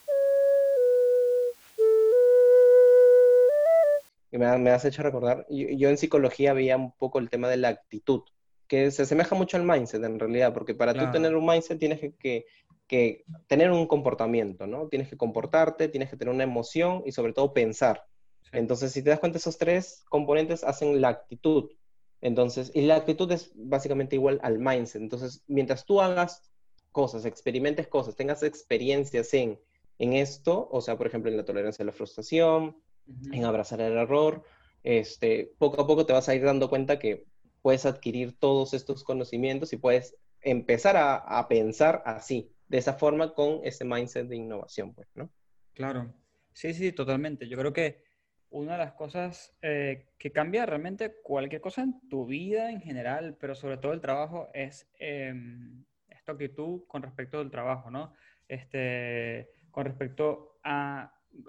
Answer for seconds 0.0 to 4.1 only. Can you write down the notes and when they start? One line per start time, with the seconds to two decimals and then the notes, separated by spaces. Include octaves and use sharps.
0.08 D5
0.12 C#5
0.77 B4
1.79 A4
2.12 B4
3.49 D5
3.66 E5
3.83 D5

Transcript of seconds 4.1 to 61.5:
y me, me has hecho recordar, yo, yo en psicología veía un poco el tema de la actitud, que se asemeja mucho al mindset en realidad, porque para tú tener un mindset tienes que, que, que tener un comportamiento, ¿no? Tienes que comportarte, tienes que tener una emoción y sobre todo pensar. Sí. Entonces, si te das cuenta, esos tres componentes hacen la actitud. Entonces, y la actitud es básicamente igual al mindset. Entonces, mientras tú hagas cosas, experimentes cosas, tengas experiencias en, en esto, o sea, por ejemplo, en la tolerancia a la frustración, en abrazar el error, este, poco a poco te vas a ir dando cuenta que puedes adquirir todos estos conocimientos y puedes empezar a, a pensar así, de esa forma, con ese mindset de innovación, pues, ¿no? Claro, sí, sí, totalmente. Yo creo que una de las cosas eh, que cambia realmente cualquier cosa en tu vida en general, pero sobre todo el trabajo, es em, esta actitud con respecto al trabajo, ¿no? Este, con respecto a